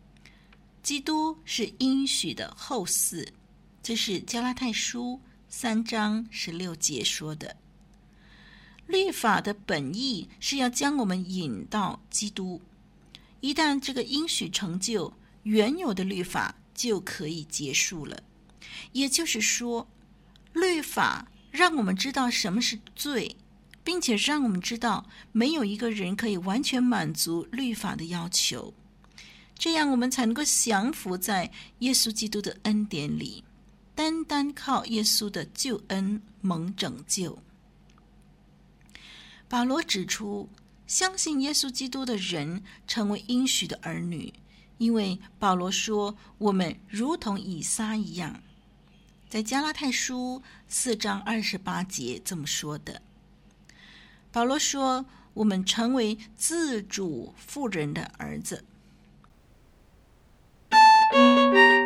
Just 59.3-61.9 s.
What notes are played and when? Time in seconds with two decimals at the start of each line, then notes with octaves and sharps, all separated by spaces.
60.72 A5
61.12 B3 C#5
61.52 G4 A#5